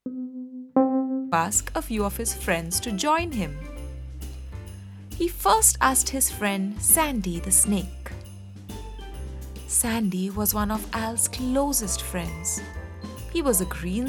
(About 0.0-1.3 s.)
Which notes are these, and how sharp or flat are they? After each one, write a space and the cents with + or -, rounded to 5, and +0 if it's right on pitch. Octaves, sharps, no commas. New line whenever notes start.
C4 -45
C4 +10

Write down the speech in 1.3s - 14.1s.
ask a few of his friends to join him. He first asked his friend Sandy the snake. Sandy was one of Al's closest friends. He was a green